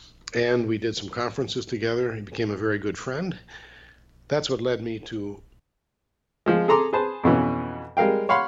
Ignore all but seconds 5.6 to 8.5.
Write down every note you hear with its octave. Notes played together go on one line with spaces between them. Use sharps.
F3 G#3
G#4 A4 A#5 C6 D6
G#4 B4 C5 A5
F2 B2 E3 C#4
G3 G#3 A#4 F5 G5
C#5 F5 F#5 B5 C6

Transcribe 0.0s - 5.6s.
and we did some conferences together. He became a very good friend. That's what led me to